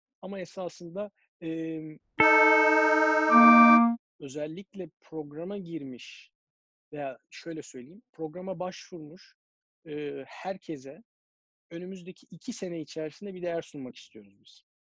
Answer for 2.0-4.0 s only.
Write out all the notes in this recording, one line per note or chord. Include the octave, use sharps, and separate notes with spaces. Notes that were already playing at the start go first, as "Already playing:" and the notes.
D#4 A4
A#3 D6